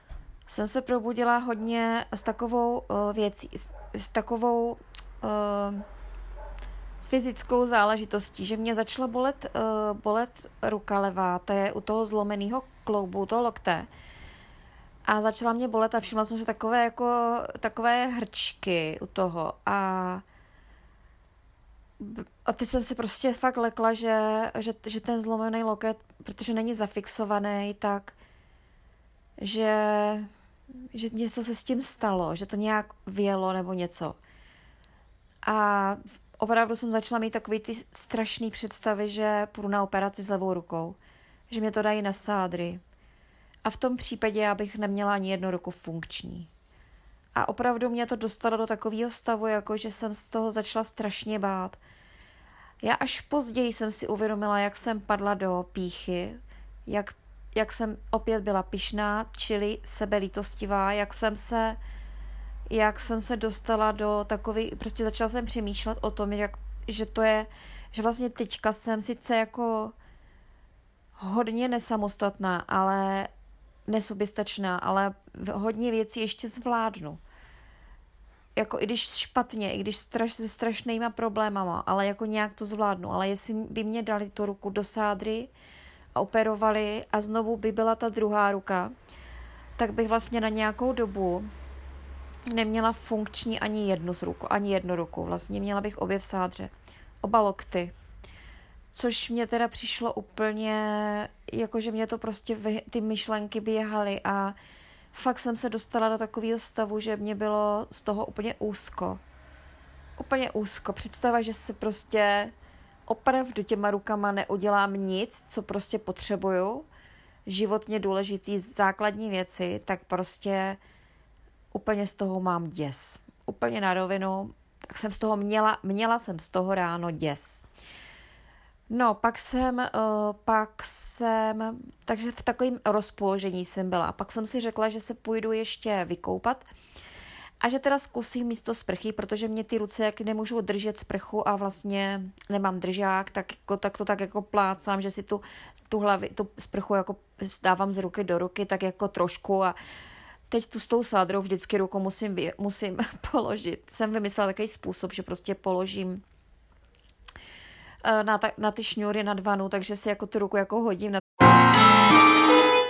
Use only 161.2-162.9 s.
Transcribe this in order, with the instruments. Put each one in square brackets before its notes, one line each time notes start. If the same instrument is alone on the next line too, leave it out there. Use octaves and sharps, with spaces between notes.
[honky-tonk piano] F2 A#2 C4 [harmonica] F#4 C5 A#5
[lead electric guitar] G#3 B5 [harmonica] A4 E6
[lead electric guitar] D#4 [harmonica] G#4 A4 [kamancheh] D6
[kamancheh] B4